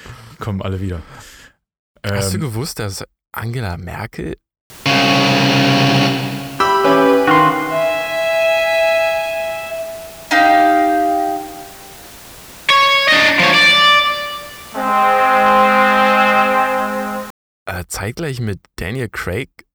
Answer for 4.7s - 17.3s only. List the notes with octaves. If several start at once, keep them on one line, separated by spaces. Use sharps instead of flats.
C2 C#3
G4 B5 E6
E3 C#4 B4
D#3 F#4 F5 C6
E5 G#5
D#4 G4 F5 G5
C#5
D4 D#5
F3 C#5
D5
G#3 C4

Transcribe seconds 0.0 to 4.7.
Kommen alle wieder. Hast du Ähm, gewusst, dass Angela Merkel